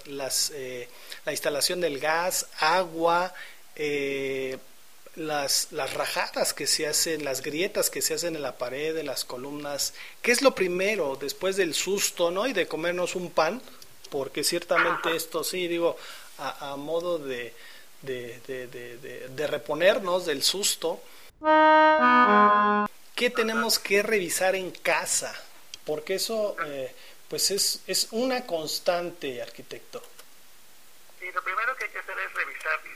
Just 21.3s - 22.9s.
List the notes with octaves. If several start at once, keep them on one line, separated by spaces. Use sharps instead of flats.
D#4
B3
G#3
G#3